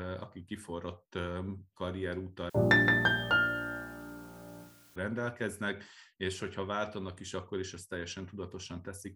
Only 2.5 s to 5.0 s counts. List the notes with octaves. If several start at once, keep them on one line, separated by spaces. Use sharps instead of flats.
A#1 A#2 G3 D4
A6
A6
G6
F6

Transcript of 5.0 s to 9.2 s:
rendelkeznek, és hogyha váltanak is, akkor is ezt teljesen tudatosan teszik,